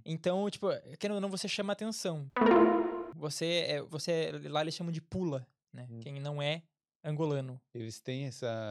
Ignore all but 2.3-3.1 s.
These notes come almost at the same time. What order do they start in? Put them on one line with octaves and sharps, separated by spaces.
B3 A3 A#4 F4 E4